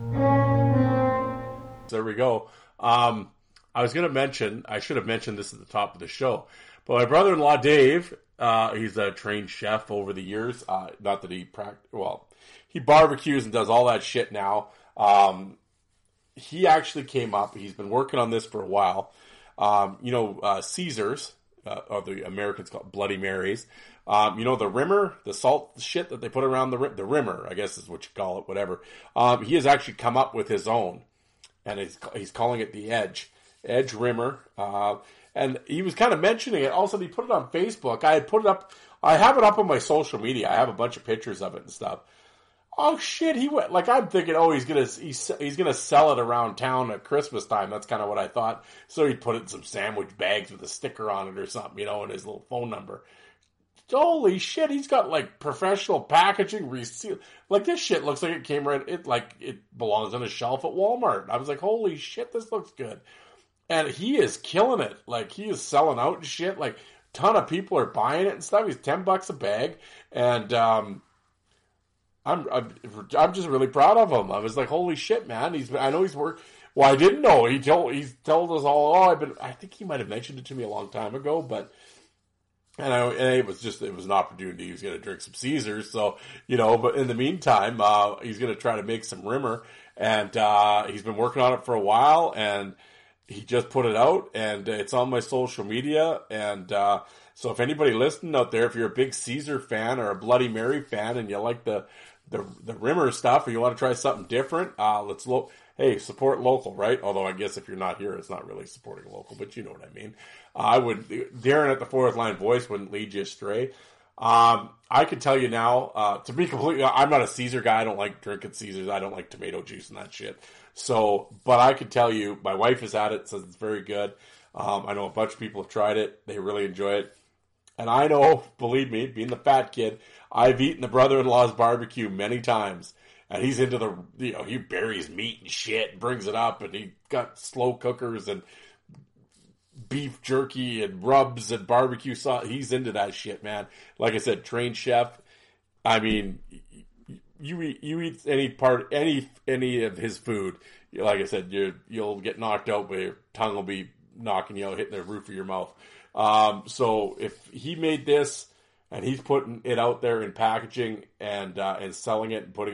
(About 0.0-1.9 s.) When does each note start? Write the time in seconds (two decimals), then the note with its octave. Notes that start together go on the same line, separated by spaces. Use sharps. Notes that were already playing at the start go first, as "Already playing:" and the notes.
Already playing: A#2
0.15 C#4
0.70 C4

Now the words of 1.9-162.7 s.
There we go. Um, I was going to mention. I should have mentioned this at the top of the show, but my brother-in-law Dave. Uh, he's a trained chef over the years. Uh, not that he practice. Well, he barbecues and does all that shit now. Um, he actually came up. He's been working on this for a while. Um, you know, uh, Caesars uh, or the Americans call it Bloody Marys. Um, you know, the rimmer, the salt shit that they put around the, the rimmer, I guess is what you call it, whatever. Um, he has actually come up with his own and he's, he's calling it the Edge, Edge Rimmer. Uh, and he was kind of mentioning it. Also, he put it on Facebook. I had put it up, I have it up on my social media. I have a bunch of pictures of it and stuff. Oh shit, he went, like I'm thinking, oh, he's gonna, he's, he's gonna sell it around town at Christmas time. That's kind of what I thought. So he'd put it in some sandwich bags with a sticker on it or something, you know, and his little phone number. Holy shit, he's got like professional packaging, reseal. Like this shit looks like it came right, it like, it belongs on a shelf at Walmart. I was like, holy shit, this looks good. And he is killing it. Like he is selling out and shit. Like ton of people are buying it and stuff. He's 10 bucks a bag. And, um, I'm, I'm, I'm just really proud of him. I was like, holy shit, man. He's, I know he's worked. Well, I didn't know. He told, he's told us all, oh, I've been, I think he might have mentioned it to me a long time ago, but and, I, and it was just it was an opportunity. He was going to drink some Caesars, so you know. But in the meantime, uh, he's going to try to make some Rimmer, and uh, he's been working on it for a while, and he just put it out, and it's on my social media. And uh, so, if anybody listening out there, if you're a big Caesar fan or a Bloody Mary fan, and you like the the the Rimmer stuff, or you want to try something different, uh, let's look hey, support local, right? Although I guess if you're not here, it's not really supporting local, but you know what I mean. Uh, I would, Darren at the fourth line voice wouldn't lead you astray. Um, I can tell you now, uh, to be completely, I'm not a Caesar guy. I don't like drinking Caesars. I don't like tomato juice and that shit. So, but I can tell you, my wife has had it, says it's very good. Um, I know a bunch of people have tried it. They really enjoy it. And I know, believe me, being the fat kid, I've eaten the brother-in-law's barbecue many times. And he's into the you know he buries meat and shit and brings it up and he got slow cookers and beef jerky and rubs and barbecue sauce he's into that shit man. Like i said trained chef i mean you eat you eat any part any any of his food like i said you you'll get knocked out but your tongue will be knocking you out hitting the roof of your mouth um, so if he made this and he's putting it out there in packaging and uh, and selling it and putting